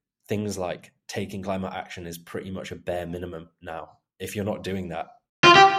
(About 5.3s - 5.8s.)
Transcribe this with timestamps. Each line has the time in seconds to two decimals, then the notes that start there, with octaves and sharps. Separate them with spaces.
5.44 F4
5.56 G4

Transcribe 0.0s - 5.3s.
things like taking climate action is pretty much a bare minimum now. If you're not doing that,